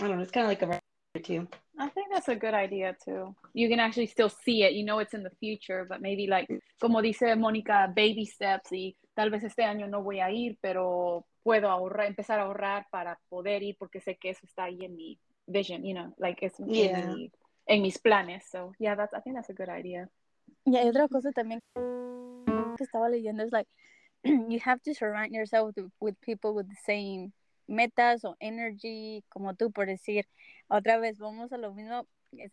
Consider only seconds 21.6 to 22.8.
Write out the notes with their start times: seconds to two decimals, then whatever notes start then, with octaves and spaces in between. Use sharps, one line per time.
21.76 B3
22.47 A3
22.57 A#3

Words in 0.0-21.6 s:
I don't know. It's kind of like a too. I think that's a good idea too. You can actually still see it. You know it's in the future, but maybe like como dice Mónica, baby steps y tal vez este año no voy a ir, pero puedo ahorrar, empezar a ahorrar para poder ir porque sé que eso está ahí en mi vision, you know, like it's yeah. en, mi, en mis planes. So yeah, that's I think that's a good idea. Y hay otra cosa también